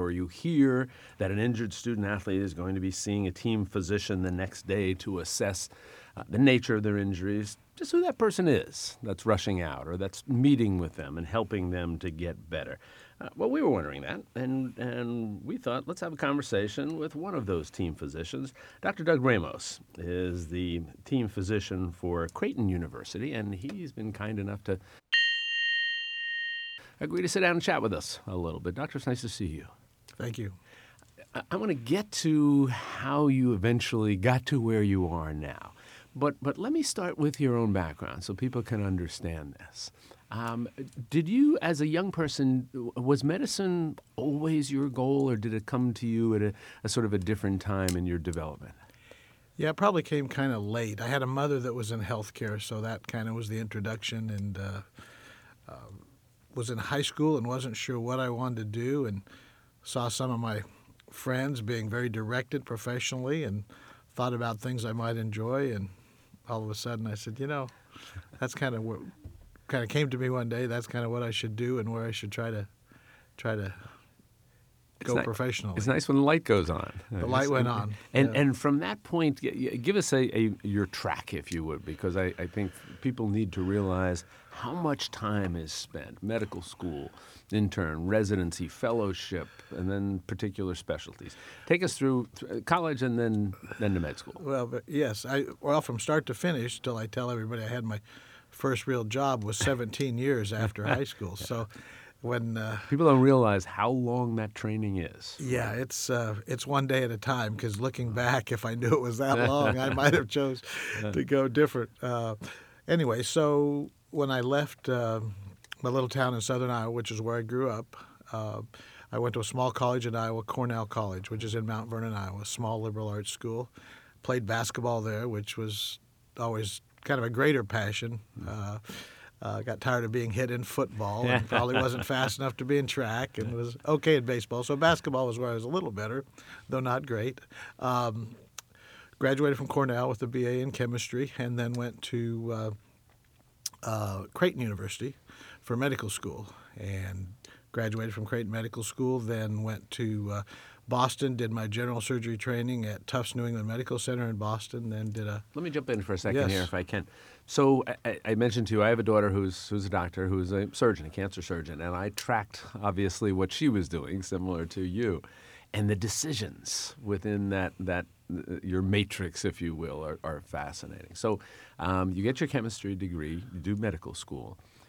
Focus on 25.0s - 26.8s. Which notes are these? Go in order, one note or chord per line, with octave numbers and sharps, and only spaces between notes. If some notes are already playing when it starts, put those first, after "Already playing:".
A#6 F7 G7